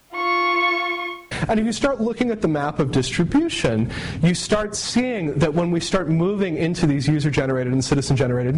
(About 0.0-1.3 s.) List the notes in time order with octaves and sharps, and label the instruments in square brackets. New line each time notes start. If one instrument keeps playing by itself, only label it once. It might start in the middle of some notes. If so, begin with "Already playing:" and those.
[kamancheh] F4 C#6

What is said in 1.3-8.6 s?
And if you start looking at the map of distribution, you start seeing that when we start moving into these user generated and citizen generated